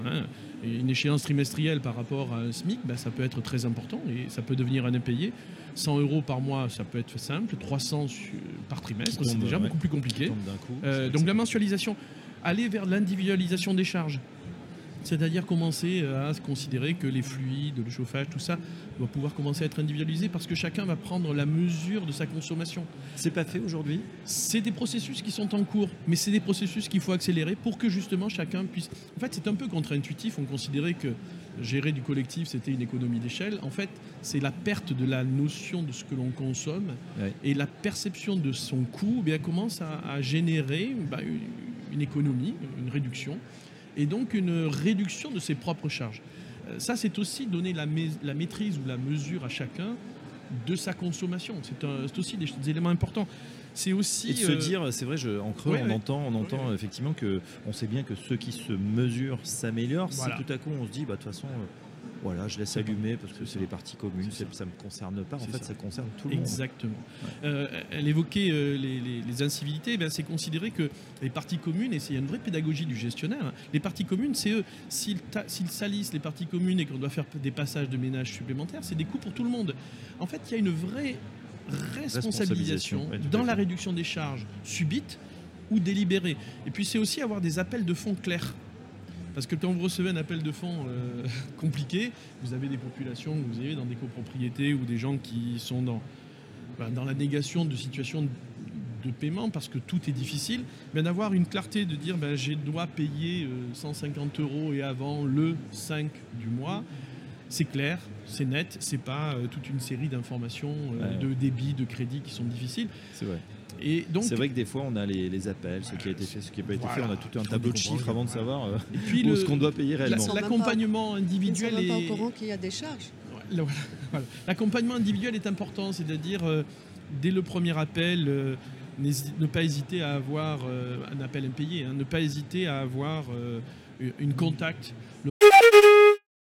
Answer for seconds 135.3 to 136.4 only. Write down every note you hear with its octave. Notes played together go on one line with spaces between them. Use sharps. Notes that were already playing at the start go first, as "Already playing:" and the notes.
G#4
G5
A#4
G#4
G#4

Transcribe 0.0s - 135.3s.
Hein. Une échéance trimestrielle par rapport à un SMIC, ben, ça peut être très important et ça peut devenir un impayé. 100 euros par mois, ça peut être simple. 300 par trimestre, c'est déjà beaucoup plus compliqué. Euh, donc la mensualisation, aller vers l'individualisation des charges. C'est-à-dire commencer à se considérer que les fluides, le chauffage, tout ça doit pouvoir commencer à être individualisé parce que chacun va prendre la mesure de sa consommation. C'est pas fait aujourd'hui? C'est des processus qui sont en cours, mais c'est des processus qu'il faut accélérer pour que justement chacun puisse. En fait, c'est un peu contre-intuitif. On considérait que gérer du collectif, c'était une économie d'échelle. En fait, c'est la perte de la notion de ce que l'on consomme et la perception de son coût eh bien, commence à, générer bah, une économie, une réduction, et donc une réduction de ses propres charges. Euh, ça, c'est aussi donner la, la, maîtrise ou la mesure à chacun de sa consommation. C'est aussi des, éléments importants. C'est aussi et de se euh, dire, c'est vrai, je, en creux, on entend, on entend effectivement que on sait bien que ceux qui se mesurent s'améliorent. Si tout à coup on se dit, bah de toute façon, voilà, je laisse allumer parce que c'est les parties communes, ça ne me concerne pas. En fait, ça. concerne tout le monde. Exactement. Euh, elle évoquait euh, les, incivilités. Eh c'est considéré que les parties communes, et il y a une vraie pédagogie du gestionnaire, hein, les parties communes, c'est eux. S'ils salissent les parties communes et qu'on doit faire des passages de ménage supplémentaires, c'est des coûts pour tout le monde. En fait, il y a une vraie responsabilisation dans la réduction des charges subites ou délibérées. Et puis, c'est aussi avoir des appels de fonds clairs. Parce que quand vous recevez un appel de fonds euh, compliqué, vous avez des populations, vous avez dans des copropriétés ou des gens qui sont dans, bah, dans la négation de situations de paiement parce que tout est difficile, mais d'avoir une clarté de dire ben, je dois payer 150 euh, euros et avant le 5 du mois, c'est clair, c'est net, c'est pas euh, toute une série d'informations, de débit, de crédit qui sont difficiles. C'est vrai c'est vrai que des fois on a les, appels, ce qui a été fait, ce qui n'a pas été fait, on a tout un tableau de chiffres avant de savoir euh, et puis ce qu'on doit payer réellement. L'accompagnement individuel est. pas au courant qu'il y a des charges. L'accompagnement individuel est important, c'est-à-dire euh, dès le premier appel. Euh, ne pas hésiter à avoir un appel impayé, hein, ne pas hésiter à avoir une contact. Le